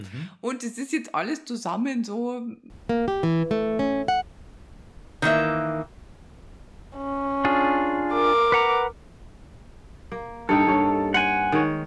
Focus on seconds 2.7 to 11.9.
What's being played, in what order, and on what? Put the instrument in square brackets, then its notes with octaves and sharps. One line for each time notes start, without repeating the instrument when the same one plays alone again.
[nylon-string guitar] A#3
G4
E3
A3
C#4
F#5
[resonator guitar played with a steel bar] D#3 E3 A#3 E5
[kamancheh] C#4
[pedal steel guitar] D4 F4 G#4
[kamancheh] A#4 D6
[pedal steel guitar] B4 F#5 A#5
[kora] A#3
[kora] G2 D#4 G5 [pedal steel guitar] A4
[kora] G2 C#4
[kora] C5 [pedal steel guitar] F#5 G#5
[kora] D#3 G#3 C#5